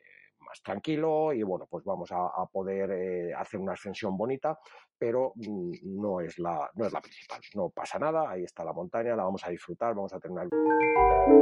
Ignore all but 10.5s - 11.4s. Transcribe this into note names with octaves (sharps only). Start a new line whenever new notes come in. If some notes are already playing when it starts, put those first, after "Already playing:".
D#4 A#4
A5 G6
C7 D7
G1 G4 F#5 G5 B5
B4 C#5 E5
C#4 D#4 A4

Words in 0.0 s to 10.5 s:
más tranquilo y bueno, pues vamos a, poder eh, hacer una ascensión bonita, pero mm, no es, la, no es la principal. No pasa nada, ahí está la montaña, la vamos a disfrutar, vamos a tener unas